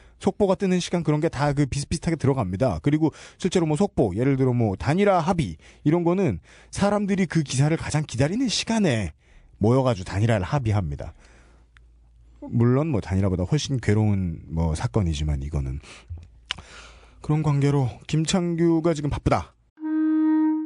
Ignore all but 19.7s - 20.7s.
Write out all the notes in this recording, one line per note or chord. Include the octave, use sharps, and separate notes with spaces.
D#4